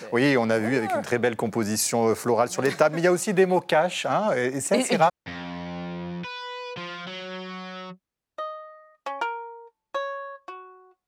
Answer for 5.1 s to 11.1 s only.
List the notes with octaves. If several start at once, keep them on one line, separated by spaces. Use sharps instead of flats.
F2
B4
F3
F#3
D#5
C#4
A#4
C#5
F#4